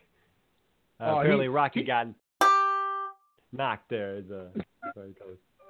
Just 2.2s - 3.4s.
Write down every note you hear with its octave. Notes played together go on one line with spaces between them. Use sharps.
G4